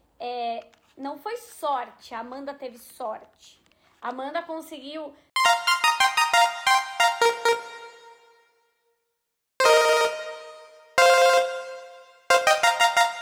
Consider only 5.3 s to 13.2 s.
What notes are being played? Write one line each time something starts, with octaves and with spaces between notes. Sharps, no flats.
C6
F5 A#5
C6 F6
A#5 D#6
G5 C6
A#5 D#6
F5 A#5
G5 C6
F5 A#5
A#4
A#4
C5
A#4 D#5
C5 F5
C5 F5
D#5 G5
F5 A#5
F5 A#5
F5 A#5